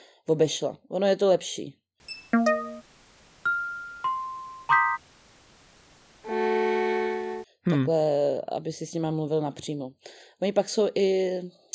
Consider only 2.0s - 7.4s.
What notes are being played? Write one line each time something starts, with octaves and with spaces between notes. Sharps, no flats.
E7
A#3
D#5
F6
C6
A#5 C6 D6 D#6 G6 B6
A3 F#4